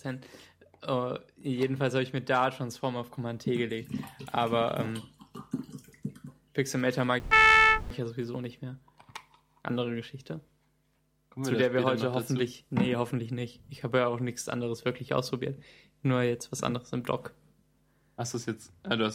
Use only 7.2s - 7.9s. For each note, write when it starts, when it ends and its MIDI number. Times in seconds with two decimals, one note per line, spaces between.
7.32 7.74 69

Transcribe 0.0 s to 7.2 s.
10. Uh, jedenfalls habe ich mir da Transform auf Command T gelegt. Aber ähm, Pixelmator mag